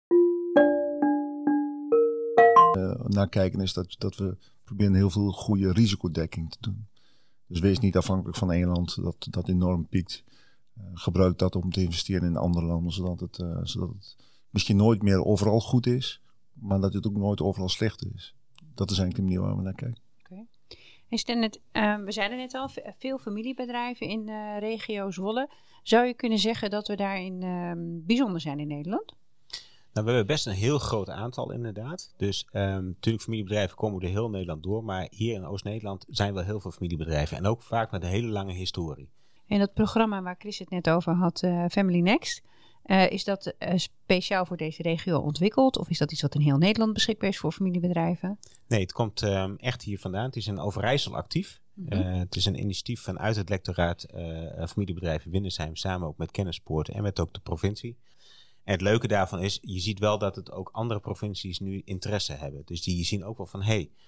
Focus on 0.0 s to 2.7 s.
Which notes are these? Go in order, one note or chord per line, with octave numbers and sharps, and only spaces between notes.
F4
D4 D5
D4
D4
A#4
A#4 F5
C6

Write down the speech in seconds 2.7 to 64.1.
naar kijken is dat, dat we proberen heel veel goede risicodekking te doen. Dus wees niet afhankelijk van één land dat, dat enorm piekt. Gebruik dat om te investeren in andere landen, zodat het, zodat het misschien nooit meer overal goed is, maar dat het ook nooit overal slecht is. Dat is eigenlijk de manier waar we naar kijken. En het, uh, we zeiden net al, veel familiebedrijven in de regio Zwolle. Zou je kunnen zeggen dat we daarin ehm, bijzonder zijn in Nederland? Nou, we hebben best een heel groot aantal inderdaad. Dus um, natuurlijk familiebedrijven komen door heel Nederland door. Maar hier in Oost-Nederland zijn wel heel veel familiebedrijven. En ook vaak met een hele lange historie. En dat programma waar Chris het net over had, uh, Family Next. Uh, is dat uh, speciaal voor deze regio ontwikkeld? Of is dat iets wat in heel Nederland beschikbaar is voor familiebedrijven? Nee, het komt um, echt hier vandaan. Het is in Overijssel actief. Mm -hmm. het is een initiatief vanuit het lectoraat familiebedrijven Windersheim. Samen ook met Kennispoort en met ook de provincie. En het leuke daarvan is, je ziet wel dat het ook andere provincies nu interesse hebben. Dus die zien ook wel van, hé, hey,